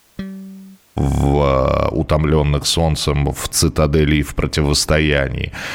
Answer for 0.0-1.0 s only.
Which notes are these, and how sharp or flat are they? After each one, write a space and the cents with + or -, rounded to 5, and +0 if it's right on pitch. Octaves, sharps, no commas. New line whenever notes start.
G3 -35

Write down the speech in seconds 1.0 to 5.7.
в э, «Утомленных солнцем», в «Цитадели» и в «Противостоянии».